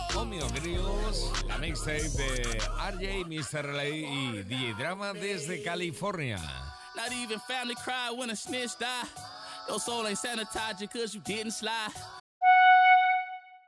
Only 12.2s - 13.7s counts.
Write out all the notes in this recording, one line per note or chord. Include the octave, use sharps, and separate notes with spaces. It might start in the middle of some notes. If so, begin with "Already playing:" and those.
F#5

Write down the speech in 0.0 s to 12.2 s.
Omeo Grills, la mixtape de RJ Mr. LA y DJ Drama desde California. Not even family cry when a snitch die. Your soul ain't sanitized cause you didn't slide.